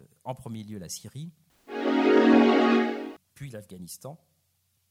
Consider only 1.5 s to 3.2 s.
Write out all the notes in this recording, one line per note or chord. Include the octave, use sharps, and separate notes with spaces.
A#3 C#4 D#4 F#4 G#4